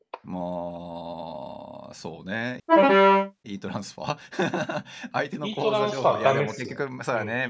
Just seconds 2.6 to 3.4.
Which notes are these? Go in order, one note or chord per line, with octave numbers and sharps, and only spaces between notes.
E4
G3
C#4
G3